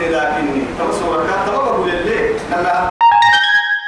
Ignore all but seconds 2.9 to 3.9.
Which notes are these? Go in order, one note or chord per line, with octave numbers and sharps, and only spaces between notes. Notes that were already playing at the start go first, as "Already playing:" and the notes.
A#5
G#5
A#6
G6
G#6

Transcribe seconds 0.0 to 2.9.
لكني تبصر كان تبقى لله لما